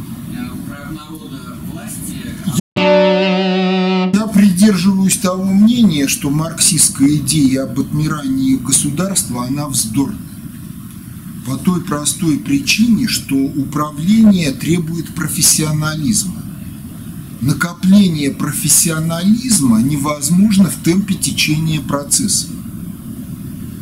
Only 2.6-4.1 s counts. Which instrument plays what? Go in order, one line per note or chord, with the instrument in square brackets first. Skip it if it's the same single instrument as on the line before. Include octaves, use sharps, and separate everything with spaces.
[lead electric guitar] F#3 [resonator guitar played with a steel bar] D4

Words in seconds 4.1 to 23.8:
Я придерживаюсь того мнения, что марксистская идея об отмирании государства, она вздор. По той простой причине, что управление требует профессионализма. Накопление профессионализма невозможно в темпе течения процесса.